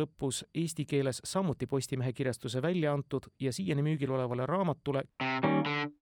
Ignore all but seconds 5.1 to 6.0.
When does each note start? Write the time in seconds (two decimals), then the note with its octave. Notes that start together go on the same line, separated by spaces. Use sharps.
5.21 C3
5.43 D#3 G3 A#3 C#4
5.66 D3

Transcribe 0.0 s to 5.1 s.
lõpus eesti keeles samuti Postimehe kirjastuse välja antud ja siiani müügil olevale raamatule